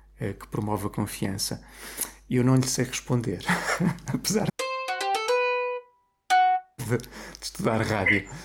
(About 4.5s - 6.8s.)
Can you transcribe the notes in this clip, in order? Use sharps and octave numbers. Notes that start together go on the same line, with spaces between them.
C5
F#4
G4
A4
B4
F#4